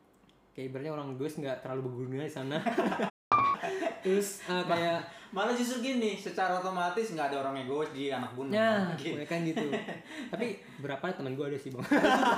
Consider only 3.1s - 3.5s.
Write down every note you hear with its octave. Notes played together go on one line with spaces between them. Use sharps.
D6
C#6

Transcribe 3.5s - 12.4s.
terus uh, kayak Malah justru gini, secara otomatis nggak ada orang egois di anak gunung. ya Gitu. kan gitu tapi berapa teman gue ada sih bang